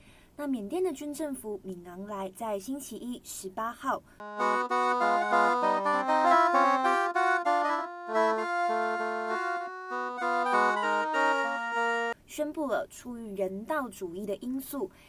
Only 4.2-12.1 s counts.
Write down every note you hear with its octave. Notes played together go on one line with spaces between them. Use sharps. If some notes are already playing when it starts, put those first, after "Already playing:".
Already playing: G#3
B3 F#4 F#5
B3 F#4 F#5
G#3 F4 F5
F#5
B3 F4 F5
G3 D#4 D#5
D4 D5
C4
D#4 D#5
F4 F5
E4 E5
C4 C#4 C#5
F4 G4 G5
F4 F#4 F#5
D4 F4 F5
D#5
E4 E5
F4
A3
E4 E5
F4 F5
A3
A3
F#4
F#4
B3
F#5
B3 F4 F5
G5
G#3 F#4 F#5
B5
D#4 A#4 A#5
C#4 A#4 A#5
A#3
A#3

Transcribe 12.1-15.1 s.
宣布了出于人道主义的因素，